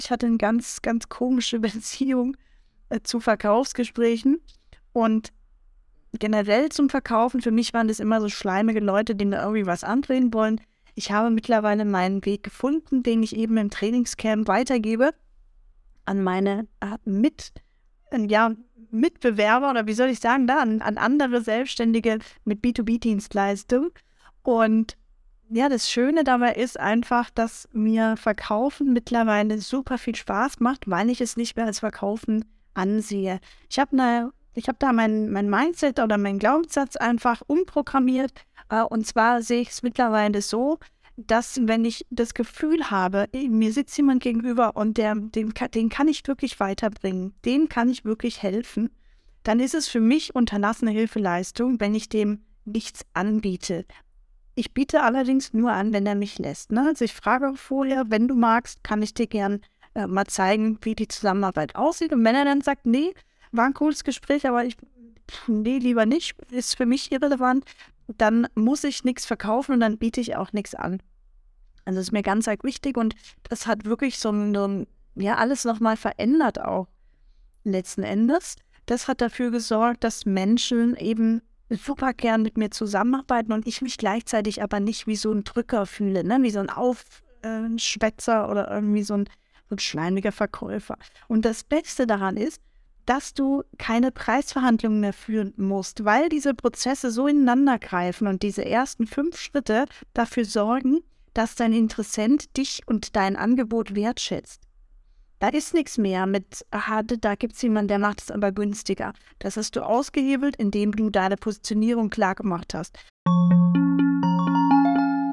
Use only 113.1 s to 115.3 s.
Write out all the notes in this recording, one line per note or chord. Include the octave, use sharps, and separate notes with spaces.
F3 C#6
F3
C#4
C#4
F3 A#5
C#6
C#4
A#5
C#4 G#5
F5
C#4 G#5